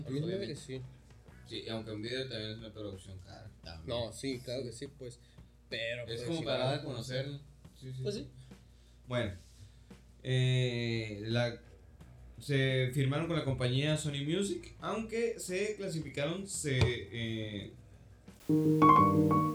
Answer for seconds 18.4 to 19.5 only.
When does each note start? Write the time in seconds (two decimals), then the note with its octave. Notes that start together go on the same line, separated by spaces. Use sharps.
18.49 D#3
18.65 D#3
18.82 D#3 C#6
18.89 C6
18.96 G2 C#6
19.15 D#3
19.31 A#3 C#6